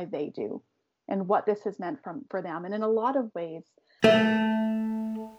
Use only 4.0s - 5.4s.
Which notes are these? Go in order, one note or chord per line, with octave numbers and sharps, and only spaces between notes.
A3